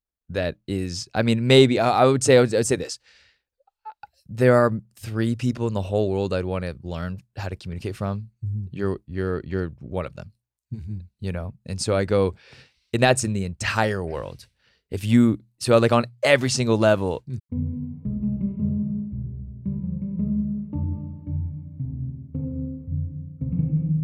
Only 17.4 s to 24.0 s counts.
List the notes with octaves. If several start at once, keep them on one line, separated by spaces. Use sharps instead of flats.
F2 D3 B3
C2 C3 G#3
G#3
G3
F2 D3 G#3
C2 B2
D#2 D3 G3
F3
G3
D2 D3 G#3
F2 D3 D4
F2 D3 D4
D2 C3
D#2 D3 C4
F2 D3
D2 C3 C4
F3
D#3
D#3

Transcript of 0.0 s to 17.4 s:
that is, I mean, maybe I, I would say I would, I would say this. There are three people in the whole world I'd want to learn how to communicate from. Mhm. You're you're you're one of them. Mhm. you know and so i go and that's in the entire world if you so like on every single level Mhm.